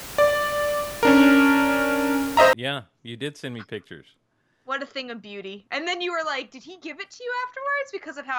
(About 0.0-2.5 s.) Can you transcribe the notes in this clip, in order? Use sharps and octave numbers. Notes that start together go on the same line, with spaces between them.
D5
C#4 D4 A#4
C5 D#5 E5 A#5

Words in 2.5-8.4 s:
Yeah, you did send me pictures. What a thing of beauty. And then you were like, did he give it to you afterwards because of how